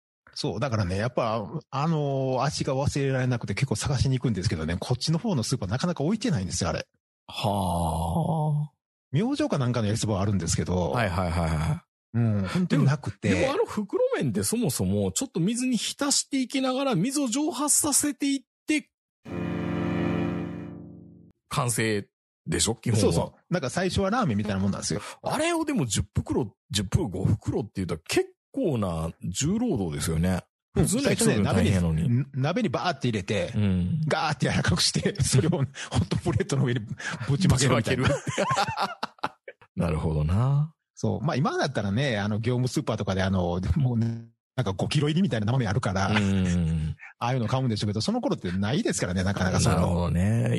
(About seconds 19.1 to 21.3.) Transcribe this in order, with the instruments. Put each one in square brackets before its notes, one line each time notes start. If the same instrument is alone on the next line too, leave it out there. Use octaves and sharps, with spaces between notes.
[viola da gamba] F2 A2 D3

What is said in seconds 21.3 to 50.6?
完成でしょ？基本は。そうそう。なんか最初はラーメンみたいなもんなんですよ。あれをでも10袋、10袋、5袋って言ったら結構な重労働ですよね。普通の焼きそばより大変やのに。ん鍋にバーって入れて、うん。ガーって柔らかくして、それを ホットプレートの上にぶちまけるみたいな。なるほどな。そう。まあ今だったらね、あの業務スーパーとかであの、もうね、なんか5キロ入りみたいな生麺あるから、あうん。あいうの買うんでしょうけど、その頃ってないですからね、なかなかその。なるほどね。